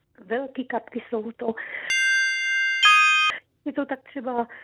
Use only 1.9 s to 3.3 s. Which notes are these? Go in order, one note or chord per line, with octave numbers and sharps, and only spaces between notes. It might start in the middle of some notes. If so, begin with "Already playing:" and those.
Already playing: G6 C7 F7
D#6 G#6 D#7 G7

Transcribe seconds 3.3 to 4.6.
Je to tak třeba,